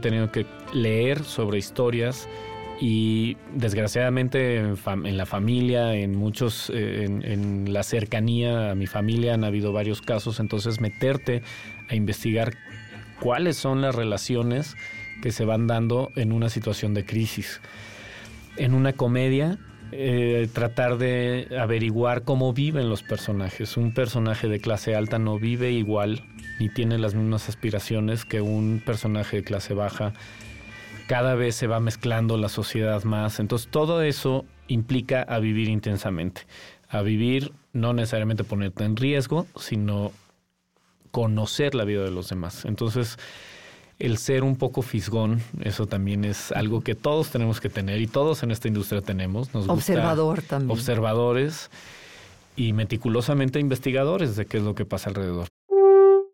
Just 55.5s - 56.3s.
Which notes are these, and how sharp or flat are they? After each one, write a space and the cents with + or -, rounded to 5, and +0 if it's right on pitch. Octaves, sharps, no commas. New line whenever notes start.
G4 -10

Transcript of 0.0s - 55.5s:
tenido que leer sobre historias y desgraciadamente en, la familia, en muchos, eh, en, en, la cercanía a mi familia han habido varios casos, entonces meterte a investigar cuáles son las relaciones que se van dando en una situación de crisis en una comedia eh, tratar de averiguar cómo viven los personajes. Un personaje de clase alta no vive igual ni tiene las mismas aspiraciones que un personaje de clase baja. Cada vez se va mezclando la sociedad más. Entonces todo eso implica a vivir intensamente. A vivir no necesariamente ponerte en riesgo, sino conocer la vida de los demás. Entonces el ser un poco fisgón, eso también es algo que todos tenemos que tener y todos en esta industria tenemos. Nos Observador también. Observadores y meticulosamente investigadores de qué es lo que pasa alrededor.